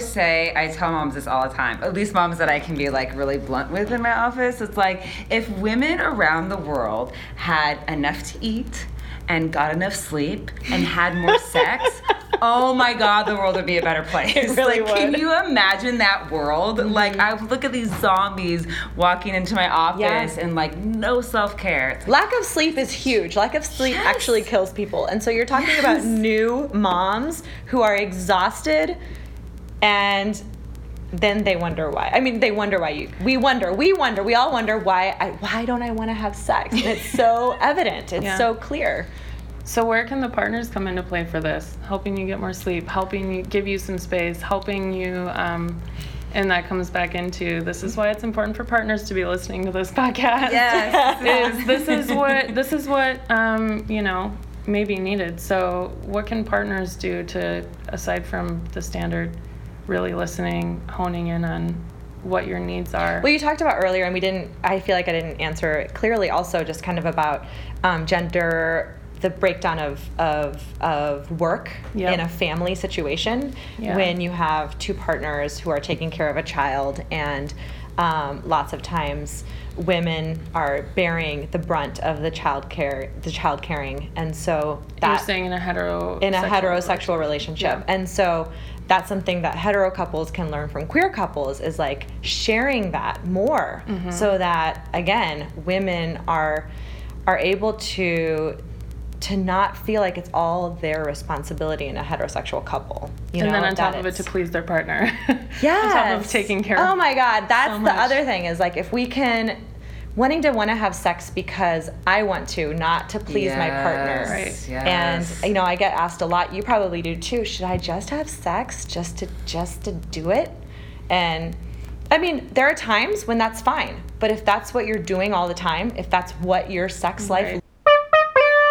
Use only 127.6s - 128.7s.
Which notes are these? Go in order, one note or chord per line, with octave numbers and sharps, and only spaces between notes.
D5
D#5
C5
D5